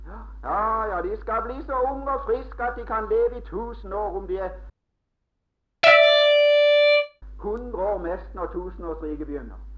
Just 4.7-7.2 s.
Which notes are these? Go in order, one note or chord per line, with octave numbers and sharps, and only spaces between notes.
D5 E5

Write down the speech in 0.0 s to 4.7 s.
Ja, ja, de skal bli så unge og friske at de kan leve i tusen år, om de er